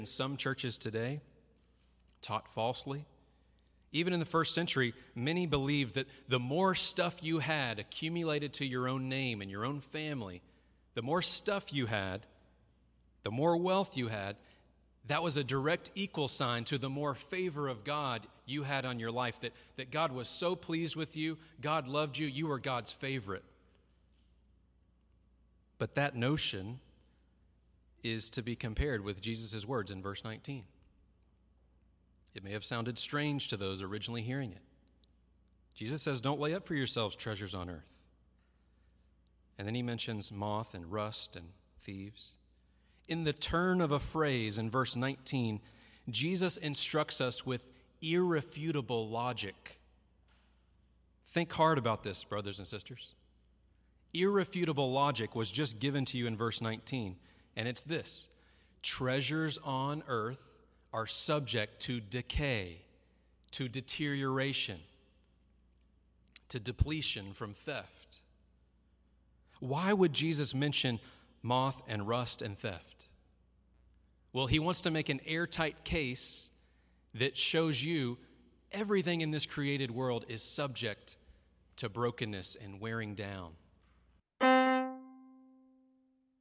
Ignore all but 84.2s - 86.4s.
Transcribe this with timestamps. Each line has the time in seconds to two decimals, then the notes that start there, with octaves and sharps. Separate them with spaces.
84.41 C4